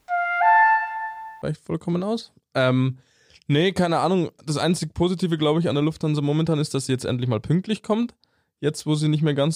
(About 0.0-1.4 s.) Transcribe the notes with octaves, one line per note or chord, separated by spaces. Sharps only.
F5
A5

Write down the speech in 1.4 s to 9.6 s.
reicht vollkommen aus. Ähm, Nee, keine Ahnung. Das einzig Positive, glaube ich, an der Lufthansa momentan ist, dass sie jetzt endlich mal pünktlich kommt. Jetzt, wo sie nicht mehr ganz